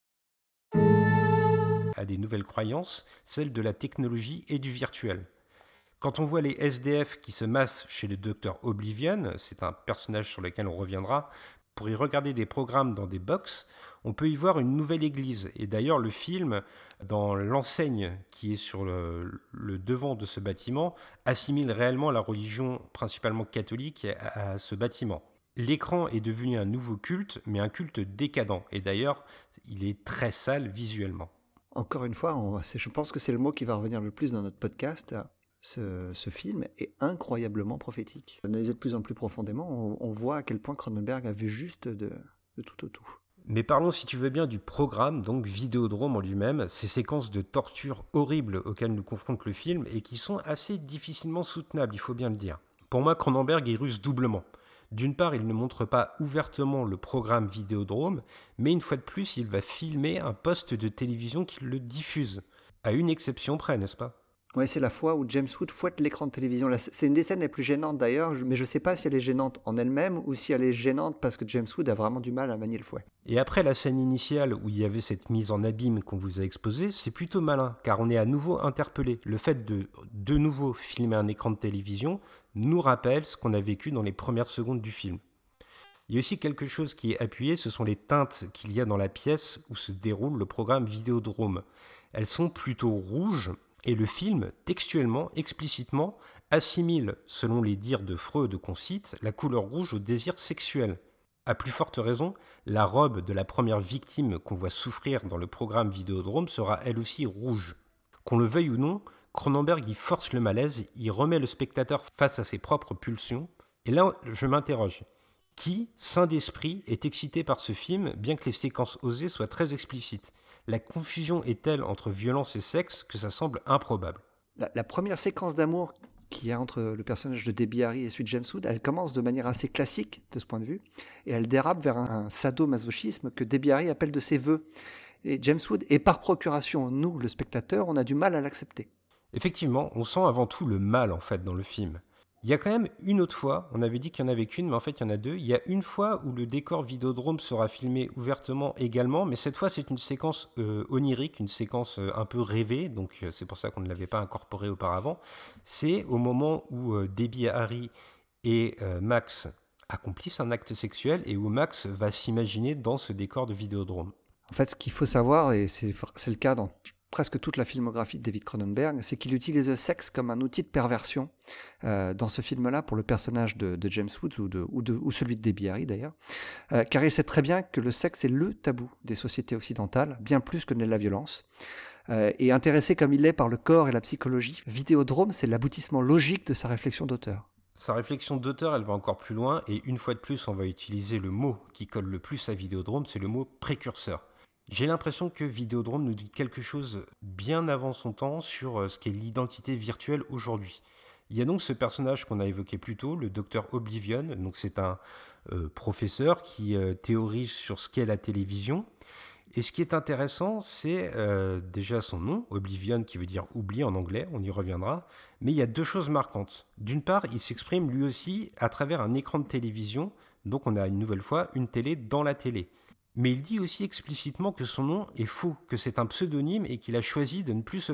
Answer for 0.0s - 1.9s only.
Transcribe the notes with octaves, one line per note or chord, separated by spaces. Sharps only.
A2 E3 G#3 A4